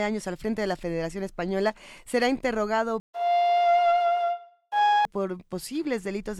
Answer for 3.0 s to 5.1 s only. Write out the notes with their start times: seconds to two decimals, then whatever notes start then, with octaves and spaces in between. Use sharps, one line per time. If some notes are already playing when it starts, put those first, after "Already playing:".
3.19 F5
4.74 G#5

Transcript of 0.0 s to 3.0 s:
años al frente de la Federación Española, será interrogado